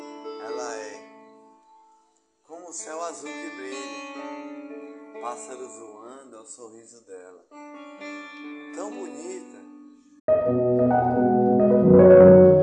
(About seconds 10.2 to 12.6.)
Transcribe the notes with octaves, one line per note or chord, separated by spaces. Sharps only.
D#5
B2 B3
B2 B3 D#5
F#5
F#5
B2 G#3 B3
B2 G#3 B3
D#5
B4
F#2 D#3 F#3
B4
C#5
F#2 D#3 F#3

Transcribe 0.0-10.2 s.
Ela é como o céu azul que brilha, pássaros voando ao sorriso dela. Tão bonita,